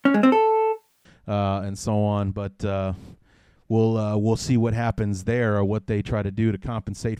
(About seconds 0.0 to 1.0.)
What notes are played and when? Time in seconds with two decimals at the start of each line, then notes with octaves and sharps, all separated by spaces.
0.05 C#4
0.14 G#3
0.23 C4
0.32 A4